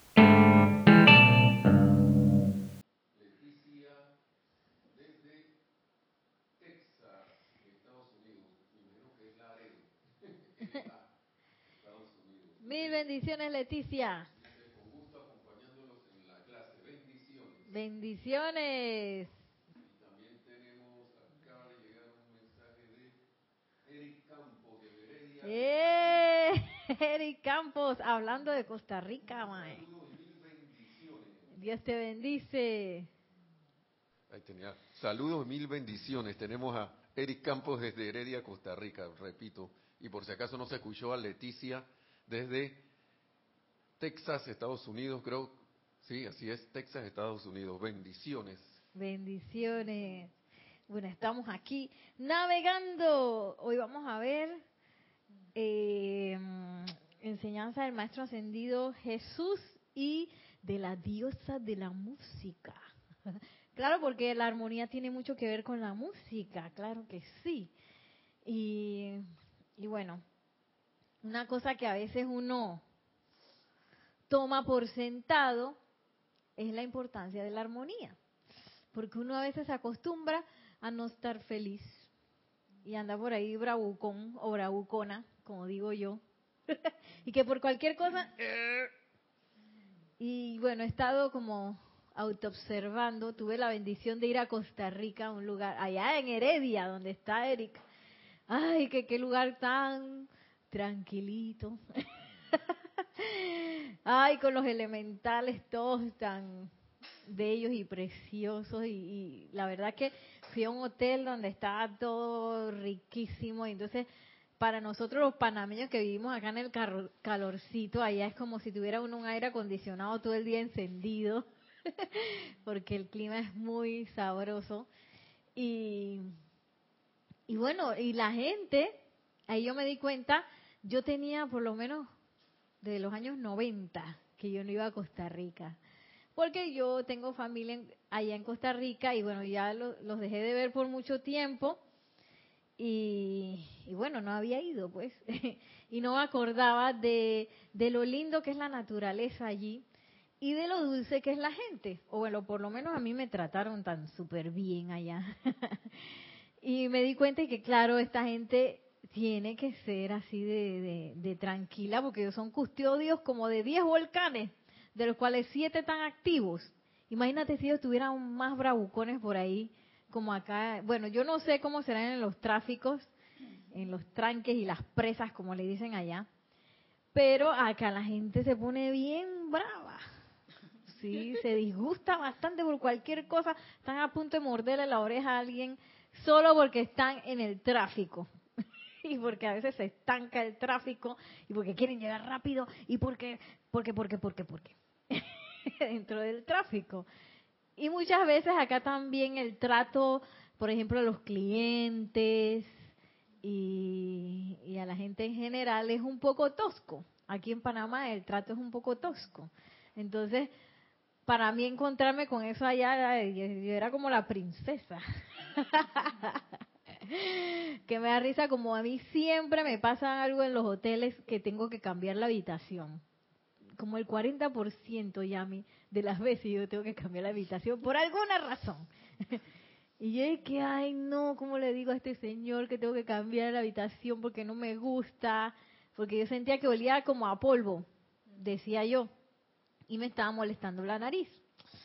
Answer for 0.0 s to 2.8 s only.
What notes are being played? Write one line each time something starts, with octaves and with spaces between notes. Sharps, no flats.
G#2 B2 D3 G3 A3
E3 G3 G#3
C2 A#2 D5 A5
C#2 G2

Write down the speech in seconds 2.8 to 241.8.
Leticia desde Texas, Estados Unidos. Me imagino que es la Laredo. Estados Unidos. Mil bendiciones, Leticia. Con gusto acompañándolos en la clase. Bendiciones. Bendiciones. Y también tenemos, acaba de llegar un mensaje de Eric Campos de Heredia. ¡Eh! Eric Campos, hablando de Costa Rica, mae. Dios te bendice. Ahí tenía. Saludos, mil bendiciones. Tenemos a Eric Campos desde Heredia, Costa Rica, repito. Y por si acaso no se escuchó a Leticia desde Texas, Estados Unidos, creo. Sí, así es, Texas, Estados Unidos. Bendiciones. Bendiciones. Bueno, estamos aquí navegando. Hoy vamos a ver eh, enseñanza del Maestro Ascendido Jesús y de la diosa de la música. Claro, porque la armonía tiene mucho que ver con la música, claro que sí. Y, y bueno, una cosa que a veces uno toma por sentado es la importancia de la armonía. Porque uno a veces se acostumbra a no estar feliz y anda por ahí bravucón o bravucona, como digo yo. y que por cualquier cosa... Y bueno, he estado como autoobservando, tuve la bendición de ir a Costa Rica, un lugar allá en Heredia, donde está Eric. Ay, que qué lugar tan tranquilito. Ay, con los elementales todos tan bellos y preciosos y, la verdad que fui a un hotel donde estaba todo riquísimo y entonces para nosotros los panameños que vivimos acá en el calorcito, allá es como si tuviera uno un aire acondicionado todo el día encendido, porque el clima es muy sabroso. Y, y bueno, y la gente, ahí yo me di cuenta, yo tenía por lo menos de los años 90 que yo no iba a Costa Rica. Porque yo tengo familia en, allá en Costa Rica y bueno, ya lo, los dejé de ver por mucho tiempo. Y, y, bueno, no había ido, pues, y no me acordaba de, lo lindo que es la naturaleza allí y de lo dulce que es la gente. O bueno, por lo menos a mí me trataron tan súper bien allá. y me di cuenta que, claro, esta gente tiene que ser así de, de, tranquila porque son custodios como de 10 volcanes, de los cuales 7 están activos. Imagínate si ellos tuvieran más bravucones por ahí como acá, bueno, yo no sé cómo serán en los tráficos, en los tranques y las presas, como le dicen allá, pero acá la gente se pone bien brava. Sí, se disgusta bastante por cualquier cosa, están a punto de morderle la oreja a alguien solo porque están en el tráfico. y porque a veces se estanca el tráfico y porque quieren llegar rápido y porque, porque, porque, porque, porque. dentro del tráfico. Y muchas veces acá también el trato, por ejemplo, a los clientes y, a la gente en general es un poco tosco. Aquí en Panamá el trato es un poco tosco. Entonces, para mí encontrarme con eso allá, yo era como la princesa. que me da risa como a mí siempre me pasa algo en los hoteles que tengo que cambiar la habitación como el 40% ya mí de las veces yo tengo que cambiar la habitación por alguna razón. y yo dije, ay no, ¿cómo le digo a este señor que tengo que cambiar la habitación porque no me gusta? Porque yo sentía que olía como a polvo, decía yo, y me estaba molestando la nariz.